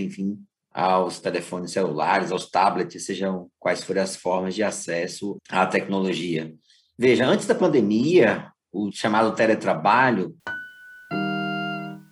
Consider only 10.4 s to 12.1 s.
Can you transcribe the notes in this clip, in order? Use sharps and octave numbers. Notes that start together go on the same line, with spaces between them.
F#6
D#3 G3 F5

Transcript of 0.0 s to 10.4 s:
enfim, aos telefones celulares, aos tablets, sejam quais forem as formas de acesso à tecnologia. Veja, antes da pandemia, o chamado teletrabalho